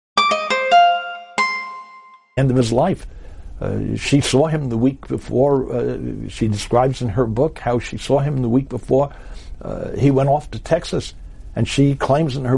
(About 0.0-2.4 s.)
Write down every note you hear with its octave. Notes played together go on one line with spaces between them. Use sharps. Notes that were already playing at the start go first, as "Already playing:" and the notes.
D6
D#5
C5
F5
C6